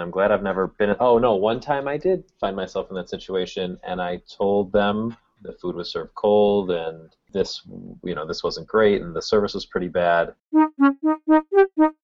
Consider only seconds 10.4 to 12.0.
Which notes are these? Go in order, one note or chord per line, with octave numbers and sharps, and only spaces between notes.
D#4
C#4
D#4
D#4
G4
D#4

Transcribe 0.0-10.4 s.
I'm glad I've never been. Oh no, one time I did find myself in that situation, and I told them the food was served cold, and this, you know, this wasn't great, and the service was pretty bad.